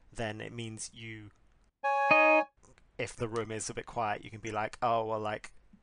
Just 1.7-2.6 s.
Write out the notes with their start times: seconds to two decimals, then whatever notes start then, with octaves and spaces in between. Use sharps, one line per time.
1.84 C#5 G#5
2.11 D#4 D#5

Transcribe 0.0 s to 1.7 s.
then it means you